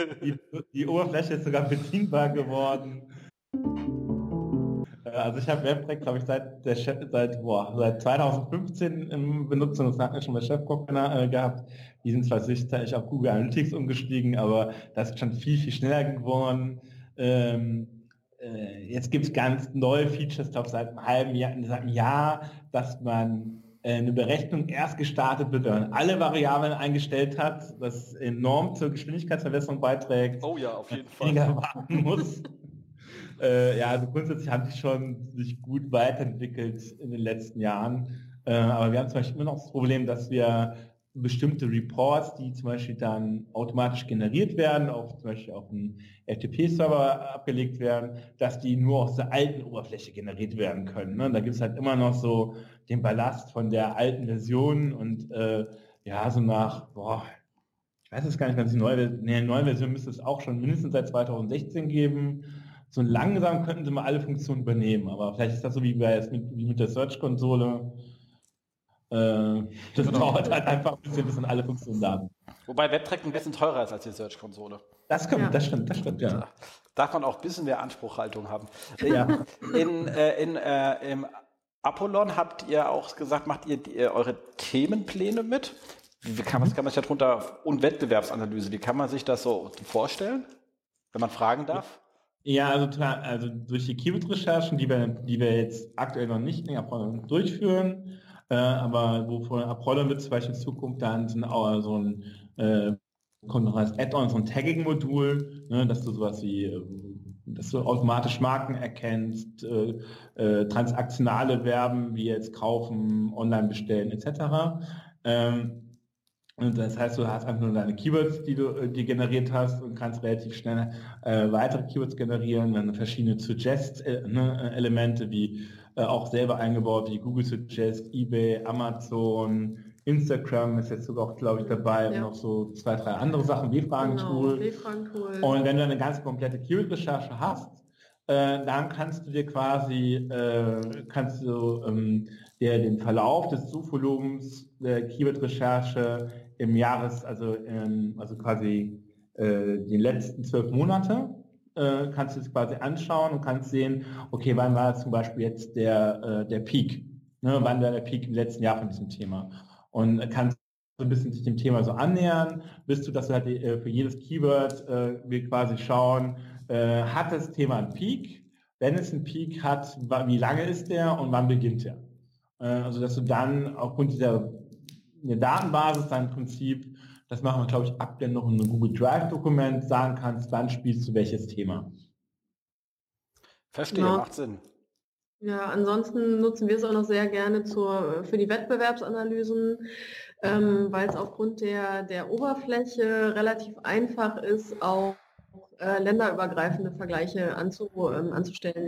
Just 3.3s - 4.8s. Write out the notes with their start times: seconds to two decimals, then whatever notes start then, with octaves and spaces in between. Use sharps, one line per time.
3.53 C4
3.64 D2 D4
3.87 C3
4.09 D2
4.31 E3
4.53 C3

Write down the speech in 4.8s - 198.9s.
Äh, also ich habe WebRec, glaube ich, seit der Chef, seit, boah, seit 2015 im Benutzung, das hat mir schon mal Chefkoch äh, gehabt. Die sind zwar sicherlich auf Google Analytics umgestiegen, aber das ist schon viel, viel schneller geworden. Ähm, äh, jetzt gibt es ganz neue Features, glaube seit einem halben Jahr, seit einem Jahr, dass man eine Berechnung erst gestartet wird, wenn man alle Variablen eingestellt hat, was enorm zur Geschwindigkeitsverbesserung beiträgt. Oh ja, auf jeden Fall. warten muss. äh, ja, also grundsätzlich haben die schon sich gut weiterentwickelt in den letzten Jahren. Äh, aber wir haben zum Beispiel immer noch das Problem, dass wir bestimmte Reports, die zum Beispiel dann automatisch generiert werden, auf zum Beispiel auf einen FTP-Server abgelegt werden, dass die nur aus der alten Oberfläche generiert werden können. Ne? Da gibt es halt immer noch so den Ballast von der alten Version und äh, ja, so nach, boah, ich weiß es gar nicht, ganz die neue, nee, neue Version müsste es auch schon mindestens seit 2016 geben. So langsam könnten sie mal alle Funktionen übernehmen, aber vielleicht ist das so wie, bei, wie mit der Search-Konsole das genau. dauert halt einfach ein bisschen, bis dann alle Funktionen da sind. Wobei WebTrack ein bisschen teurer ist als die Search-Konsole. Das, ja. das stimmt, das stimmt, ja. Darf man auch ein bisschen mehr Anspruchhaltung haben. Ja. In, äh, in, äh, Im Apollon habt ihr auch gesagt, macht ihr die, äh, eure Themenpläne mit? Wie kann, was kann man sich darunter, und Wettbewerbsanalyse, wie kann man sich das so vorstellen, wenn man fragen darf? Ja, also, also durch die Keyword-Recherchen, die wir, die wir jetzt aktuell noch nicht in Apollon durchführen, äh, aber wovon Apollo wird zum Beispiel in Zukunft dann sind auch so ein äh, kommt noch als Add-on so ein Tagging-Modul, ne, dass du sowas wie äh, dass du automatisch Marken erkennst, äh, äh, transaktionale Verben wie jetzt kaufen, online bestellen etc. Ähm, und das heißt, du hast einfach nur deine Keywords, die du äh, die generiert hast und kannst relativ schnell äh, weitere Keywords generieren, dann verschiedene Suggest-Elemente äh, wie äh, auch selber eingebaut, wie Google Suggest, eBay, Amazon, Instagram ist jetzt sogar auch, glaube ich, dabei ja. und noch so zwei, drei andere Sachen, W-Fragen-Tool. Genau, und wenn du eine ganz komplette Keyword-Recherche hast, äh, dann kannst du dir quasi, äh, kannst du ähm, dir den Verlauf des Suchvolumens der Keyword-Recherche im Jahres, also, ähm, also quasi äh, die letzten zwölf Monate, äh, kannst du es quasi anschauen und kannst sehen, okay, wann war zum Beispiel jetzt der, äh, der Peak? Ne, wann war der Peak im letzten Jahr von diesem Thema? Und kannst so ein bisschen sich dem Thema so annähern, bist du, dass du halt äh, für jedes Keyword äh, wir quasi schauen, äh, hat das Thema einen Peak? Wenn es einen Peak hat, wie lange ist der und wann beginnt er? Äh, also dass du dann aufgrund dieser Datenbasis dann im Prinzip, das machen wir, glaube ich, aktuell noch in einem Google Drive-Dokument, sagen kannst, wann spielst du welches Thema. Verstehe, ja. macht Sinn. Ja, ansonsten nutzen wir es auch noch sehr gerne zur, für die Wettbewerbsanalysen, ähm, weil es aufgrund der, der Oberfläche relativ einfach ist, auch äh, länderübergreifende Vergleiche anzu, ähm, anzustellen.